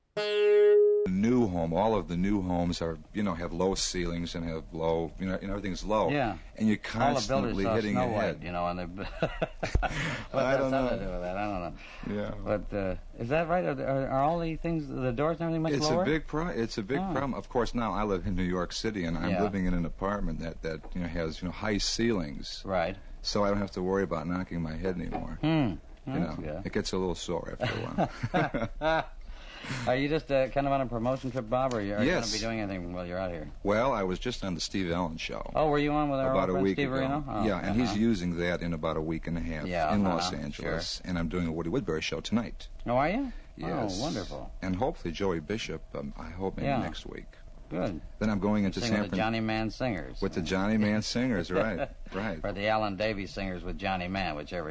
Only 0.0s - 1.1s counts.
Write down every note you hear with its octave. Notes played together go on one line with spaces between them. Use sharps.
G#3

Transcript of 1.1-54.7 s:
new home, all of the new homes are you know have low ceilings and have low you know, you know everything's low. Yeah. And you're all the builders constantly hitting your White, head. you know, and they. what I don't know. to do with that? I don't know. Yeah. But uh, is that right? Are, are, are all the things, the doors and everything much It's lower? a big pro- It's a big Oh. problem. Of course, now I live in New York City, and I'm Yeah. living in an apartment that that you know has you know high ceilings, Right. so I don't have to worry about knocking my head anymore. Hmm. You know, good. it gets a little sore after a while. Are you just uh, kind of on a promotion trip, Bob, or are you, are you going to be doing anything while you're out here? Well, I was just on the Steve Allen show. Oh, were you on with our about a week Steve ago. Reno? Oh, yeah, and he's uh-huh. using that in about a week and a half Yeah, in uh-huh, Los Angeles, sure. and I'm doing a Woody Woodbury show tonight. Oh, are you? Yes. Oh, wonderful. And hopefully Joey Bishop. Um, I hope maybe Yeah. next week. Good. Then I'm going into San with the Johnny Mann Singers. with the Johnny Mann Singers, right? Right. Or the Alan Davies Singers with Johnny Mann, whichever